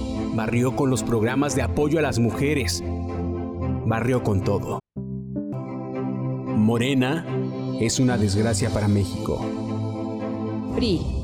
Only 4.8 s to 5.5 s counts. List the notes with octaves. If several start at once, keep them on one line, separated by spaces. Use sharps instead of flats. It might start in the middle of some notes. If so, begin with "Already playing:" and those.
C2 C3 G3
G#3 D4